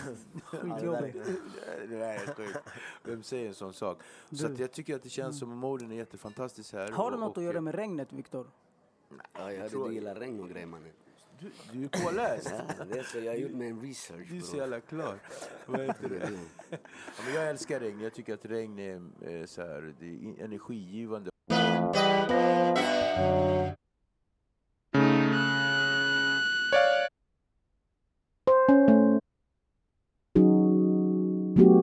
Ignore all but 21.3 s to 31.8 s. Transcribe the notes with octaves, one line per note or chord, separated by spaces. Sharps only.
F2 E3 A3 A#3 B4
E2 G3 B4 D5 D#5
F2 F3 B3 B4 A#6
G2 F#4 E5
F#2 D3 F#3
C#3 A3 D#4
F#6
C#5 D5 F5
C5
C#4
A3
F#3 C#4 D#4 F#4 G#4
F#3 A3 B3 D4 F#4 G4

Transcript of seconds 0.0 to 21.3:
Skitjobbigt. Det där är sjukt. Vem säger en sån sak? Så att jag tycker att det känns som att moden är jättefantastisk här. Har du Och- något och, att göra med regnet, Viktor? Ja, jag hörde du gillar regn och grejer mannen. Du, du är påläst. Ja, det är så jag har gjort en research Du är så jävla klar. Ja, men jag älskar regn. Jag tycker att regn är, eh, så här, det är energigivande.